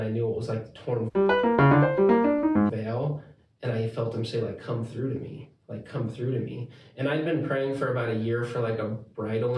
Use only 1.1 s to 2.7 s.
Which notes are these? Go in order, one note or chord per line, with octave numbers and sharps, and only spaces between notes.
G3
B4
A#3
C#3
D3
C5
G3
A#3
D4
D#4
G#2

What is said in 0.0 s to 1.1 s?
i knew it was like torn